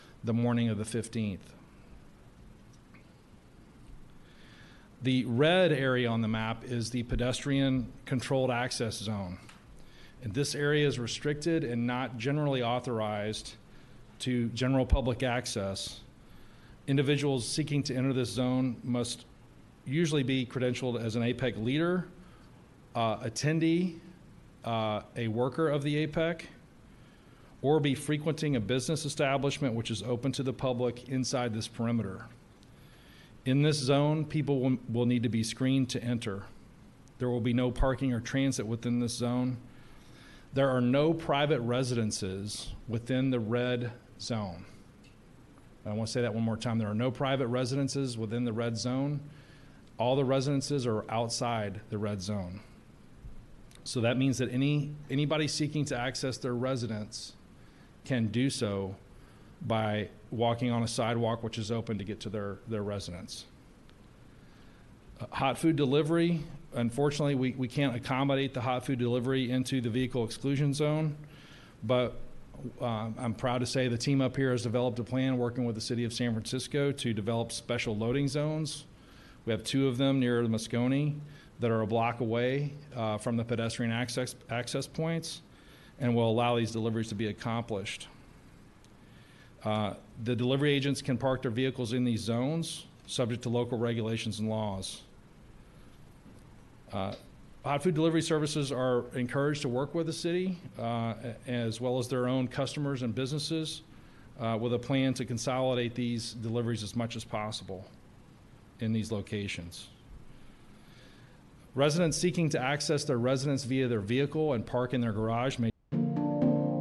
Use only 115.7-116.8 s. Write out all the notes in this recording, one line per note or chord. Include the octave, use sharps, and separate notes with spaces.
D3 F3 A#3
D4
D3 F3 A#3 C4